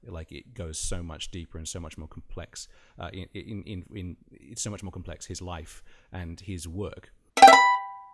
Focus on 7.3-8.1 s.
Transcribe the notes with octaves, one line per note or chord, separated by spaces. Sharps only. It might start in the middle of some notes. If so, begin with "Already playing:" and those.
E5
G5
E5
B5